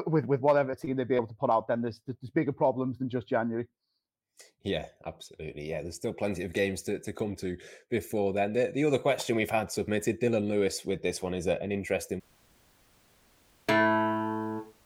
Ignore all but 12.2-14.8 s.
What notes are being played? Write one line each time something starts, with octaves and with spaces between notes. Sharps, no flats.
A2 A3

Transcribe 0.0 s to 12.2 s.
with, with whatever team they'd be able to put out, then there's, there's bigger problems than just January. Yeah, absolutely. Yeah, there's still plenty of games to, to come to before then. The, the other question we've had submitted, Dylan Lewis, with this one is a, an interesting